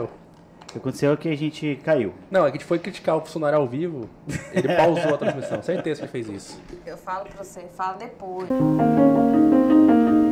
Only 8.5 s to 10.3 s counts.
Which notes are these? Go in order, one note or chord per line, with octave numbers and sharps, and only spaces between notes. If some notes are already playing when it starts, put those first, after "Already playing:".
Already playing: C4
D#3
A#3
C#4
A#3
D#4
C4
D#4
A#3
D#4